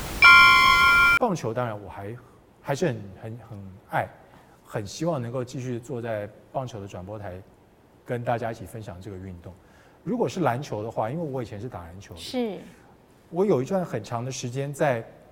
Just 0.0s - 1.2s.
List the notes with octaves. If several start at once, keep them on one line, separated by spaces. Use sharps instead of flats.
C6 C#6 F6 D7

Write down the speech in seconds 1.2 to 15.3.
棒球当然我还还是很很很爱，很希望能够继续坐在棒球的转播台，跟大家一起分享这个运动。如果是篮球的话，因为我以前是打篮球的，是，我有一段很长的时间在